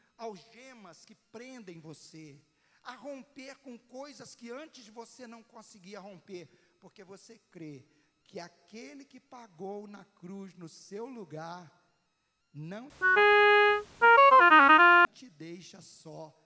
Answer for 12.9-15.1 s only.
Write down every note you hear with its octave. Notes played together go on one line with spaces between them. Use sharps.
F#4
G#4
A#4
C#5
C5
F4
D#4
C#4
D#4
F4